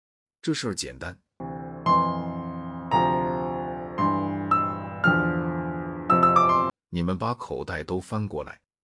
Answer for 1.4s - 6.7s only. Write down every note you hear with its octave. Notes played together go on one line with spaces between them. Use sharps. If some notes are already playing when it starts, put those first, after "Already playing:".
Already playing: D2 C3 E3
F2 E3 C6
D2 C3 F3 A#5
G2 E3 C6
E6
E2 D3 F3 F6
F2 C3 F3 E6
E6
D6
C6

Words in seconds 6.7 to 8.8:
你们把口袋都翻过来，